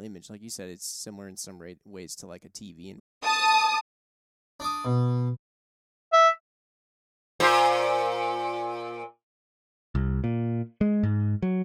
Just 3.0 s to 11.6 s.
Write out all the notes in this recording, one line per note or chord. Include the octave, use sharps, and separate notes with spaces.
A5 D#6
D4 D6 D#6
B2
E5
A#2 C5
C2
A#2
G#3
G#2
F#3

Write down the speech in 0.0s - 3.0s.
image, like you said, it's similar in some ra- ways to like a TV in